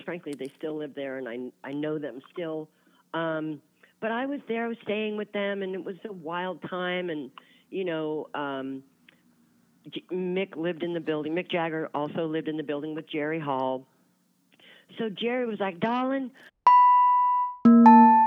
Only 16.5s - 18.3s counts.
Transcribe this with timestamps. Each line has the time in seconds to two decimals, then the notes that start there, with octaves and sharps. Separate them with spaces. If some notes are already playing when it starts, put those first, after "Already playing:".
16.67 B5
17.65 A#3
17.86 A5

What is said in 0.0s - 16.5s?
Frankly, they still live there, and I I know them still. Um, but I was there. I was staying with them, and it was a wild time. And you know, um, J- Mick lived in the building. Mick Jagger also lived in the building with Jerry Hall. So Jerry was like, "Darling,